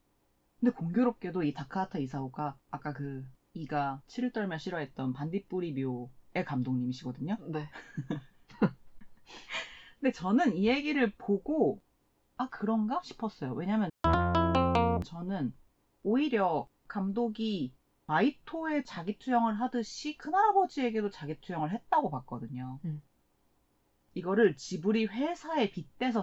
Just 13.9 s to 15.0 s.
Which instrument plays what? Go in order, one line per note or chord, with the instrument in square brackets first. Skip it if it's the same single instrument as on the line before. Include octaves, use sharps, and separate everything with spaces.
[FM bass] E2 [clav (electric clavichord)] E4
[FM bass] F2 [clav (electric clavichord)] F4
[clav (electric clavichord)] E4
C4
A#3